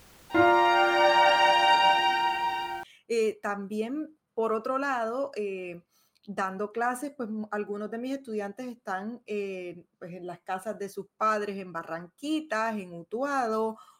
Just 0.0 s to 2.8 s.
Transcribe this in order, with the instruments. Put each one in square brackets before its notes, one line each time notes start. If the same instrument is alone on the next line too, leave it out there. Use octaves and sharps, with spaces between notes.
[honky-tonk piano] F4 [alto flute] D5 [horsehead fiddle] G5 [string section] A#5